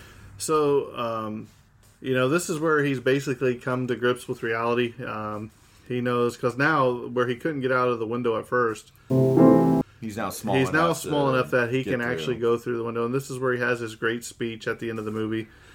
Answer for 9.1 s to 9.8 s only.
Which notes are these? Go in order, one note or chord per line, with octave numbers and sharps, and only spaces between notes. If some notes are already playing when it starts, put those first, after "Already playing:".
Already playing: C3 E3 A3 C4
E3 A3 C4